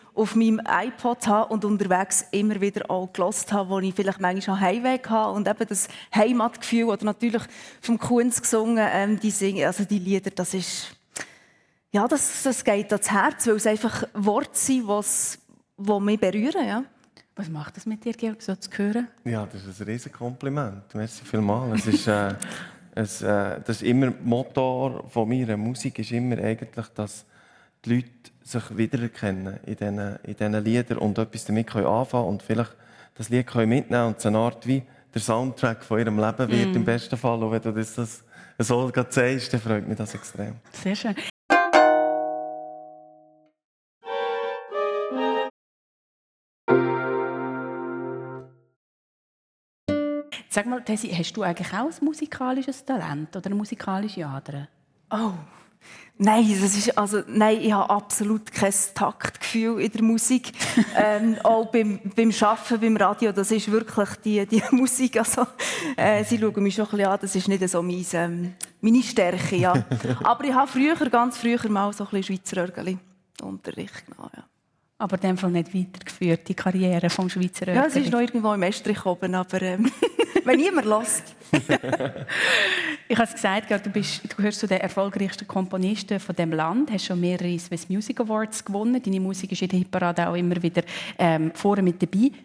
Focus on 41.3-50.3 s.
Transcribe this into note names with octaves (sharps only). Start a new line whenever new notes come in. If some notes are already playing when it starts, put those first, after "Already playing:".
F4 G4
D#3 F4 F#5
A#4 B4 C#5 G5 A5 B5
G#4 D5 D#5
C4 A4 D#5 G5 G#5 A#5
C3 F4 G4 A#4
D4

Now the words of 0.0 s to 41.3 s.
auf meinem iPod habe und unterwegs immer wieder auch gelost habe, wo ich vielleicht manchmal Heimweg habe und eben das Heimatgefühl oder natürlich vom Kunz gesungen, ähm, die singen, also die Lieder, das ist, ja, das, das geht ans Herz, weil es einfach Worte sind, was, die mich berühren, ja. Was macht das mit dir, Georg, so zu hören? Ja, das ist ein riesen Kompliment. Merci vielmals. Es ist, äh, es, äh, das ist immer Motor von meiner Musik ist immer eigentlich, dass die Leute sich wiedererkennen in diesen, in diesen Liedern und etwas damit können anfangen und vielleicht das Lied können mitnehmen und es eine Art wie der Soundtrack von ihrem Leben wird, mm. im besten Fall. Und wenn du das, das so gerade sagst, dann freut mich das extrem. Sehr schön.